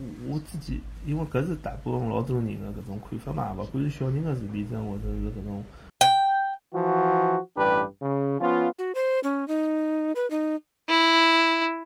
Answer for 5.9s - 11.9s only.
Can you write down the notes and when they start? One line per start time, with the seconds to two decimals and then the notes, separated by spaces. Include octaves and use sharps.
6.01 G5
6.74 E3 F3 F#4
7.56 A1 G2 D4 G4 B4
8.02 C#3
8.40 F3 B3 C#4 F4
8.79 F#4
8.95 C5
9.24 C#4
9.48 D#4
10.16 B4
10.30 D#4
10.89 E4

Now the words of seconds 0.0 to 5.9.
我我自己，因为搿是大部分老多人的搿种看法嘛，勿管是小人的自闭症，或者是搿种